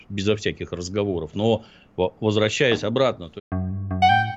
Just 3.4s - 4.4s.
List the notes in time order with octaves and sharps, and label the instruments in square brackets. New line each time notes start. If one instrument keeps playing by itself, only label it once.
[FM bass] F#2
G2
F#2
[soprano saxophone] F#5
[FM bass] A2 [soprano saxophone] G5